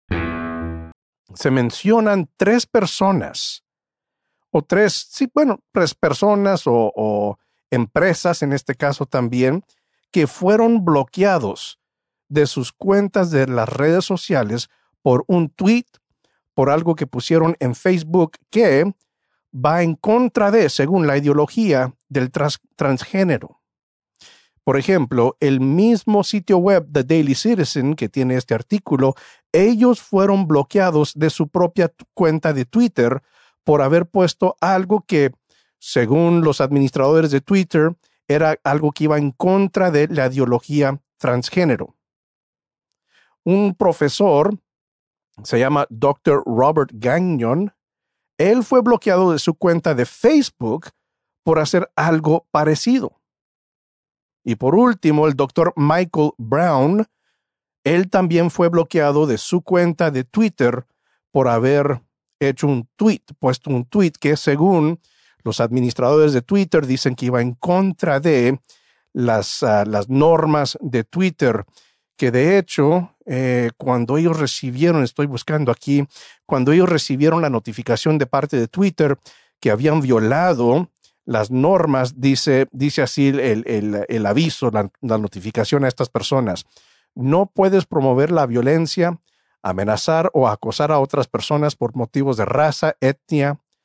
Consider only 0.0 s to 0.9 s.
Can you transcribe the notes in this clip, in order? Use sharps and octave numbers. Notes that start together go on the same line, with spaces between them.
E2